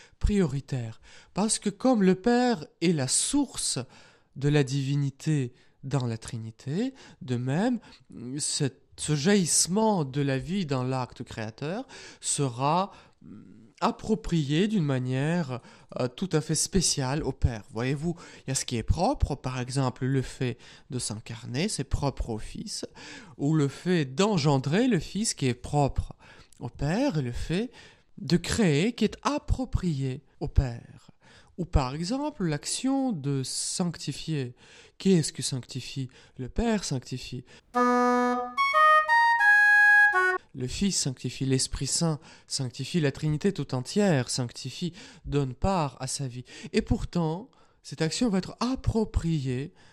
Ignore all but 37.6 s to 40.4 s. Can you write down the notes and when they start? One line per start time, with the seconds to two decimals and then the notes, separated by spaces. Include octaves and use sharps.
37.75 B3
38.58 C#6
38.74 D#5
39.09 A#5
39.40 G#5
40.14 F#4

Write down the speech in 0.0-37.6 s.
prioritaire? Parce que comme le Père est la source de la divinité dans la Trinité, de même, ce jaillissement de la vie dans l'acte créateur sera approprié d'une manière euh, tout à fait spéciale au Père. Voyez-vous, il y a ce qui est propre, par exemple le fait de s'incarner, c'est propre au Fils, ou le fait d'engendrer le Fils qui est propre au Père, et le fait de créer qui est approprié au Père. Ou par exemple l'action de sanctifier. Qui est-ce que sanctifie? Le Père sanctifie,